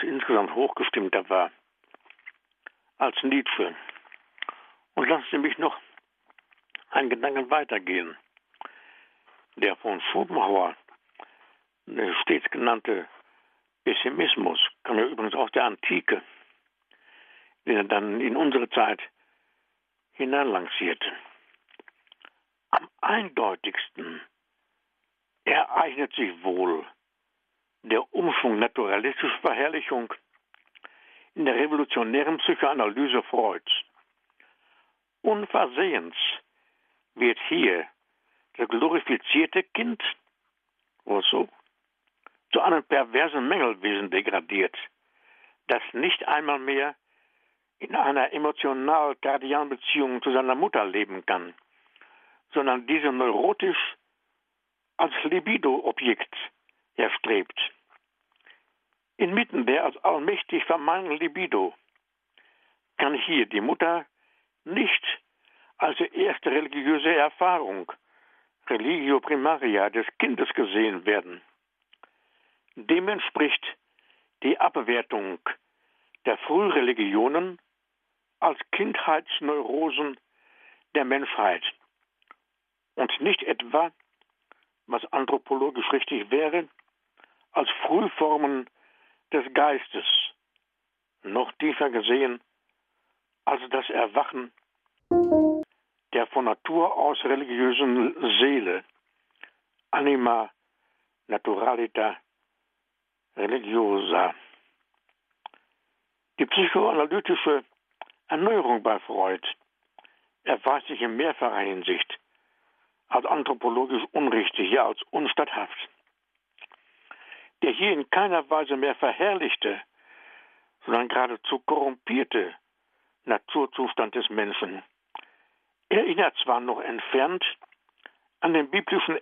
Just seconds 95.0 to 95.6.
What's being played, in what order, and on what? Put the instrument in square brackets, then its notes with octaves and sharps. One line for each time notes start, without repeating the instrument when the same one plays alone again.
[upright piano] F4
D#4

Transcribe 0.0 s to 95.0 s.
insgesamt hochgestimmter war als Nietzsche. Und lassen Sie mich noch einen Gedanken weitergehen. Der von Schopenhauer stets genannte Pessimismus kam ja übrigens aus der Antike, den er dann in unsere Zeit hineinlancierte. Am eindeutigsten ereignet sich wohl der Umschwung naturalistischer Verherrlichung in der revolutionären Psychoanalyse Freuds. Unversehens wird hier das glorifizierte Kind, Rousseau, zu einem perversen Mängelwesen degradiert, das nicht einmal mehr in einer emotional-kardialen Beziehung zu seiner Mutter leben kann, sondern diese neurotisch als Libido-Objekt erstrebt. Inmitten der als allmächtig vermeinteten Libido kann hier die Mutter nicht als erste religiöse Erfahrung, Religio Primaria des Kindes gesehen werden. Dem entspricht die Abwertung der Frühreligionen als Kindheitsneurosen der Menschheit und nicht etwa, was anthropologisch richtig wäre, als Frühformen des Geistes, noch tiefer gesehen als das Erwachen